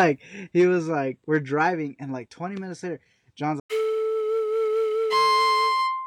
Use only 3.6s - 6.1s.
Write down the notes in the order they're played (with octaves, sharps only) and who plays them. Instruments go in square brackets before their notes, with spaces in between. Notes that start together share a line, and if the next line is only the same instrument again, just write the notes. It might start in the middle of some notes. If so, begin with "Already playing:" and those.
[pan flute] A4
[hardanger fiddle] C6